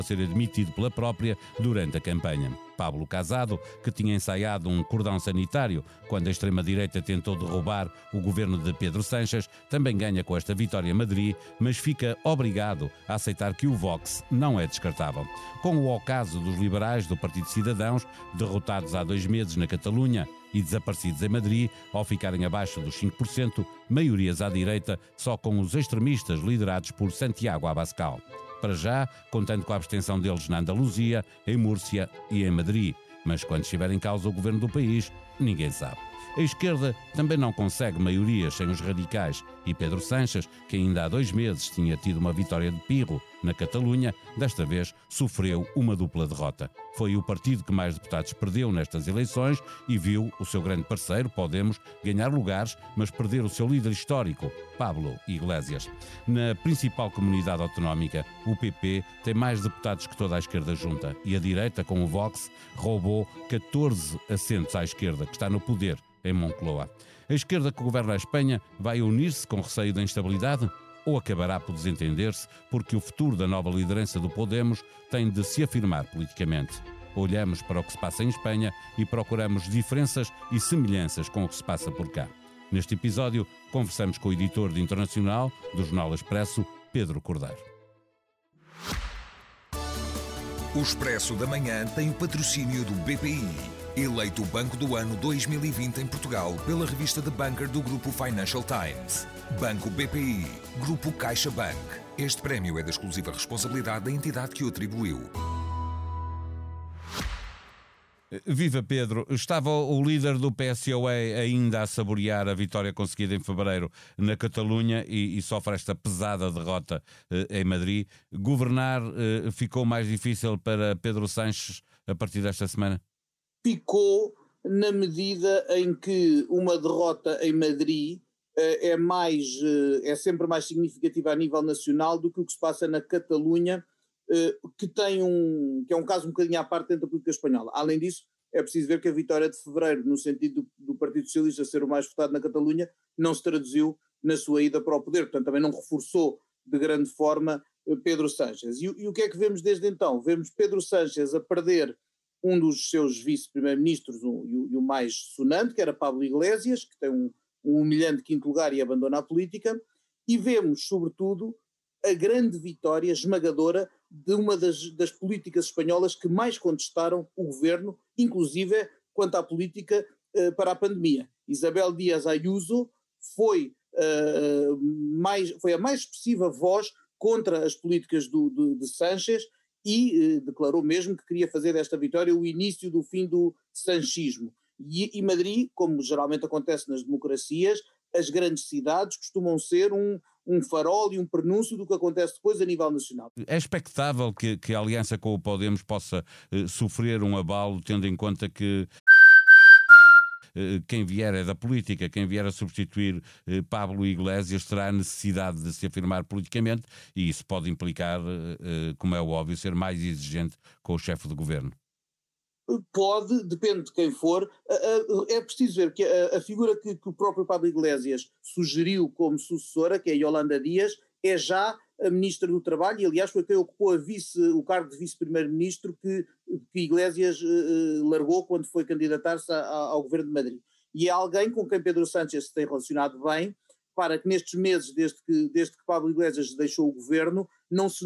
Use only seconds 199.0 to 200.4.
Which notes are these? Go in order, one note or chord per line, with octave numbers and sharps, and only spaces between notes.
G6
G6
F6